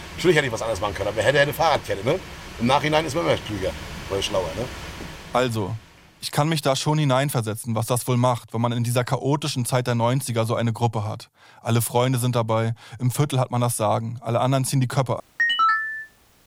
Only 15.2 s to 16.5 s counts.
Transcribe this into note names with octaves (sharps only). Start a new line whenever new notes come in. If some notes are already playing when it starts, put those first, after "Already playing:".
A#6
F#7
E6
A6